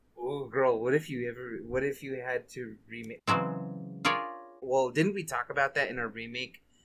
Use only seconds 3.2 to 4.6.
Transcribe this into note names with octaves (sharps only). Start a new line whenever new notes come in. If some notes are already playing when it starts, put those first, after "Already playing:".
C#3 E3 F#3 G#3 C4
F4 G#4 A#4 C#5 D5 G#5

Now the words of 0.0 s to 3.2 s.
Oh, girl, what if you ever? What if you had to remake?